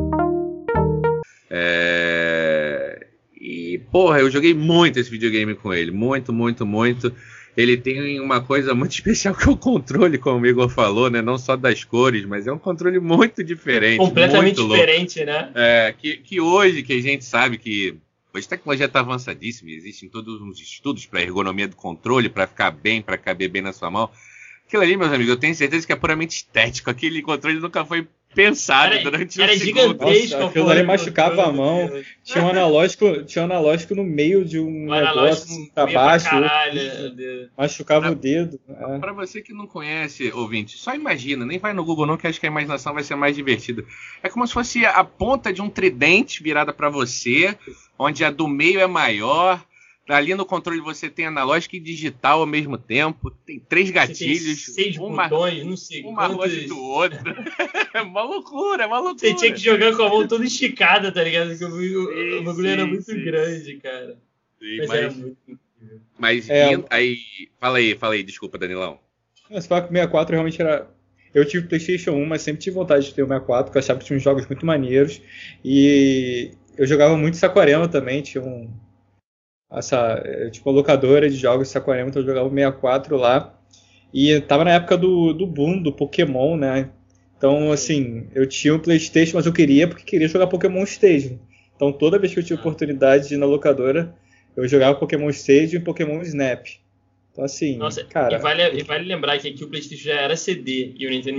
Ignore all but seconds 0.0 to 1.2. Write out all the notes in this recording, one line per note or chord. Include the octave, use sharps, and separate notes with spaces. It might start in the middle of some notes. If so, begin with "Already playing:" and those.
Already playing: D#2 D#3 G3 D#4
D#4
F4
A#4
D#2 D#3 G3 A4
A#4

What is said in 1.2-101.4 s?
É... E, porra, eu joguei muito esse videogame com ele, muito, muito, muito. Ele tem uma coisa muito especial que é o controle, como o Igor falou, né? Não só das cores, mas é um controle muito diferente. Completamente diferente, né? É, que, que hoje que a gente sabe que Hoje a tecnologia está avançadíssima, existem todos uns estudos para ergonomia do controle, para ficar bem, para caber bem na sua mão. Aquilo ali, meus amigos, eu tenho certeza que é puramente estético. Aquele controle nunca foi pensado era, durante era um gigantesco. Nossa, aquilo ali machucava a mão. Tinha um analógico, tinha um analógico no meio de um, um negócio para baixo. Caralho, machucava pra, o dedo. É. Para você que não conhece, ouvinte, só imagina, nem vai no Google não, que acho que a imaginação vai ser mais divertida. É como se fosse a ponta de um tridente virada para você, onde a do meio é maior. Ali no controle você tem analógico e digital ao mesmo tempo. Tem três gatilhos. seis uma, botões, não sei. Uma longe do outro. é uma loucura, é uma loucura. Você tinha que jogar com a mão toda esticada, tá ligado? Porque o, bagulho era muito sim. grande, cara. Sim, mas, mas, era muito. Mas é, aí. Fala aí, fala aí, desculpa, Danilão. Esse Paco 64 realmente era eu tive PlayStation 1, mas sempre tive vontade de ter o 64, porque eu achava que tinha uns jogos muito maneiros. E eu jogava muito Saquarema também, tinha um. Essa, é, tipo, uma locadora de jogos Saquarema, então eu jogava o 64 lá. E tava na época do, do boom do Pokémon, né? Então, assim, eu tinha um PlayStation, mas eu queria porque queria jogar Pokémon Stage. Então, toda vez que eu tinha oportunidade de ir na locadora, eu jogava Pokémon Stage e Pokémon Snap. Então, assim, Nossa, cara. E vale, e vale lembrar que aqui o PlayStation já era CD e o Nintendo